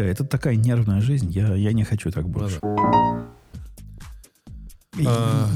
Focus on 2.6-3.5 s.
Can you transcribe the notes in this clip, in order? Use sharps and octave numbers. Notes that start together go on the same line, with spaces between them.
G#2
B5
A#1
A#5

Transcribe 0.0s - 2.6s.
Это такая нервная жизнь. Я, я не хочу так больше.